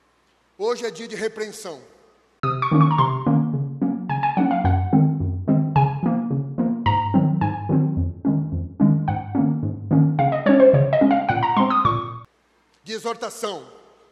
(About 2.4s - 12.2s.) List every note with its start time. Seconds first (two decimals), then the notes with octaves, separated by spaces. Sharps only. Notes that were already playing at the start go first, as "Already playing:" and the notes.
2.43 C3 D#6
2.62 C#6
2.71 D#3 A#3 C#4
2.81 C#6
2.91 A#5
2.98 C3 C6
3.26 D#3 A#3 C#4
3.53 C#3
3.82 F#3 A#3 C#4
4.09 C#3 G#5
4.23 G#5
4.37 F#3 A#3 C#4 F#5
4.51 F5
4.64 F#2 F#5
4.93 D#3 G#3 C4
5.20 F#2
5.48 D#3 G#3 C4
5.76 C#3 G#5
6.03 F3 A#3
6.31 C#3
6.58 F3 A#3
6.86 G#2 A#5
7.14 D#3 F#3 C4
7.41 G#2 G#5
7.69 D#3 F#3 C4
7.97 F2
8.25 D#3 G#3 C#4
8.52 F2
8.80 D#3 G#3 C#4
9.08 G#2 F#5
9.35 D#3 A#3 C#4
9.63 G#2
9.91 D#3 A#3 C#4
10.19 C#3 F5
10.32 D#5
10.46 G#3 C#4 C#5
10.60 C5
10.73 C#3 C#5
10.93 D#5
11.01 G#3 C#4
11.11 F5
11.29 A#2 F#5
11.43 A#5
11.57 G#3 C4 C6
11.70 D#6
11.85 A#2 C#6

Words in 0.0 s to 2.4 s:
Hoje é dia de repreensão,